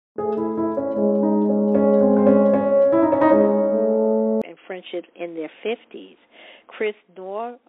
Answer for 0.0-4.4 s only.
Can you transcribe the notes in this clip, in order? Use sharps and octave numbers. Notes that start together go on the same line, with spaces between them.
A3 G#4
E4
E4
C#4
G#3 C#4
D#4
C#4
C#4
C4
C4
C#4
C#4
E4
D#4
C#4
D#4
G#3 C#4
A3